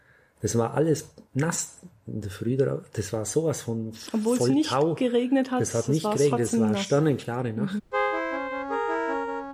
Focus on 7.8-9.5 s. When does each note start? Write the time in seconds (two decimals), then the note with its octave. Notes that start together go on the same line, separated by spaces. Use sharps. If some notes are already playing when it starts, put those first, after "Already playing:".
7.93 G#4 C5
8.13 E4
8.32 C#4
8.51 C#4
8.70 G#4 A#4
8.88 E4
9.08 C#4
9.27 C#4